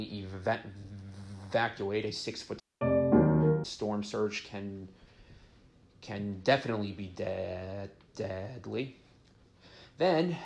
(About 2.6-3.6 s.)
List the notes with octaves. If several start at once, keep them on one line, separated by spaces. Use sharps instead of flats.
F1 D5
D#2 D#3 F#3
A#4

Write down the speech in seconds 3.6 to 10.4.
storm surge can can definitely be de- deadly. Then